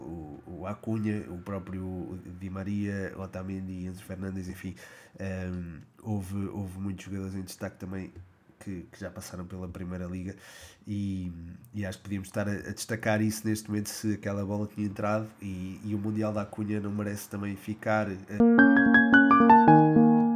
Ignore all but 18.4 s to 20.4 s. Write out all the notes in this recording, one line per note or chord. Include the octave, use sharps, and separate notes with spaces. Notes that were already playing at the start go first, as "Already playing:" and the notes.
Already playing: A#3
C#4 G6
G#6
A#3
G#6
C#4 F#6
D6
A#3
A5
D#3 G#5
A#3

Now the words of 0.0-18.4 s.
o, o Acunha, o próprio Di Maria, Otamendi, Enzo Fernandes, enfim, um, houve, houve muitos jogadores em destaque também que, que, já passaram pela Primeira Liga e, e acho que podíamos estar a, a, destacar isso neste momento se aquela bola tinha entrado e, e o Mundial da Acunha não merece também ficar, uh,